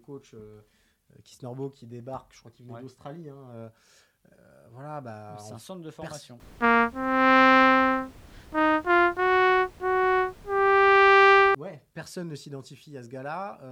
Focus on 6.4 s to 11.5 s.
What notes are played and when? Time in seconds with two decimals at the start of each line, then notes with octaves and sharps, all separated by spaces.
6.62 A#3
6.94 C4
8.54 D#4
8.86 F4
9.18 F#4
9.82 F#4
10.47 G4